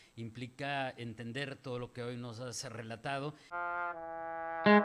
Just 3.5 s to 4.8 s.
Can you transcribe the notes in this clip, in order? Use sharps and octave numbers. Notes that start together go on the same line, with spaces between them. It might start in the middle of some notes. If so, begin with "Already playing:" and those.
Already playing: F3
E3
G#3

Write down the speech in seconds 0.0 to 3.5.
implica entender todo lo que hoy nos has relatado.